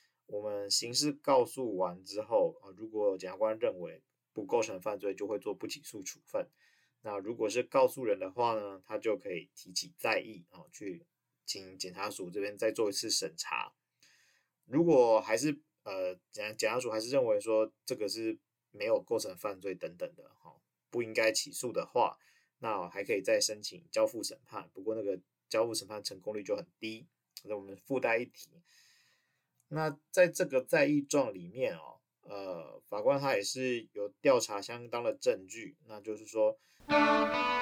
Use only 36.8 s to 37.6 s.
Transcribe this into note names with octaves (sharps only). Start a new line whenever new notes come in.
A3 D4
B3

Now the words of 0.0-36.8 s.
我们刑事告诉完之后啊，如果检察官认为不构成犯罪，就会做不起诉处分。那如果是告诉人的话呢，他就可以提起再议啊，去请检察署这边再做一次审查。如果还是呃检检察署还是认为说这个是。没有构成犯罪等等的哈，不应该起诉的话，那还可以再申请交付审判。不过那个交付审判成功率就很低，那我们附带一提。那在这个再议状里面哦，呃，法官他也是有调查相当的证据，那就是说